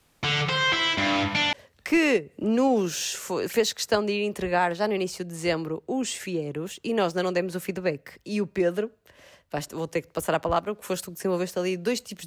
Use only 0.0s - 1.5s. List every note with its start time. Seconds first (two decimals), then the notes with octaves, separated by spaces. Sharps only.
0.24 D3
0.49 C5
0.73 E4
0.98 G2
1.35 D4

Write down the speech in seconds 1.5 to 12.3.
que nos fez questão de ir entregar já no início de dezembro os fieros e nós ainda não demos o feedback. E o Pedro, vou ter que te passar a palavra, porque foste tu que desenvolveste ali dois tipos